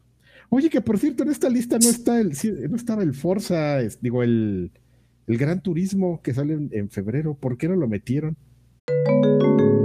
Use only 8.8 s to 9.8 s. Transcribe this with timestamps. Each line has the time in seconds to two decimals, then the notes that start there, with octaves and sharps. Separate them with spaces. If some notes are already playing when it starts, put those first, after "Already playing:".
8.88 D3 B4
9.05 G#3 C#5
9.09 B3
9.23 D3 G#4
9.40 A3 C#4 F#4
9.59 A2 G#4